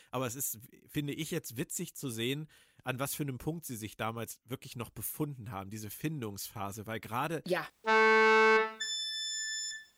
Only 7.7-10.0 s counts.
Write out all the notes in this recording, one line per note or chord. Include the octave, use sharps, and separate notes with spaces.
A3
A6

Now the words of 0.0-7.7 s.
Aber es ist, finde ich, jetzt witzig zu sehen, an was für einem Punkt sie sich damals wirklich noch befunden haben, diese Findungsphase. Weil gerade ja.